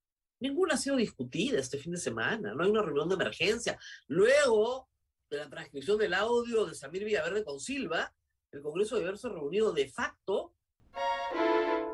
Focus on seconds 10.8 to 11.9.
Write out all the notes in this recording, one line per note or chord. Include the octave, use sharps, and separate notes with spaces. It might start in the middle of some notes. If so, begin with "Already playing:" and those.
C#5 F5 A#5
D4 E4 F4 A4 B4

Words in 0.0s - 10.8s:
Ninguna ha sido discutida este fin de semana, no hay una reunión de emergencia. Luego de la transcripción del audio de Samir Villaverde con Silva, el Congreso debe haberse reunido de facto